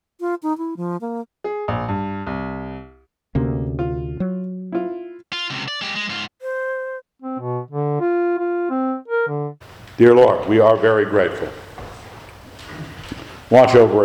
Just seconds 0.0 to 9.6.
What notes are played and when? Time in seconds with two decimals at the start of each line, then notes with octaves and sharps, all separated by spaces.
0.20 F4
0.43 D#4
0.58 E4
0.77 F3
1.01 A#3
1.44 G#4
1.68 A#1
1.88 G2
2.27 C2
3.35 D2 C3 A#3 C#4
3.79 F4
4.20 F#3
4.72 E4 F4
5.33 F4
5.50 C#2 C3
5.68 D5
5.81 G#3 G4
5.96 G#3
6.10 G#2 F4
6.42 C5
7.22 C4
7.39 B2
7.71 D3
8.00 F4
8.39 F4
8.70 C4
9.08 A#4
9.28 D3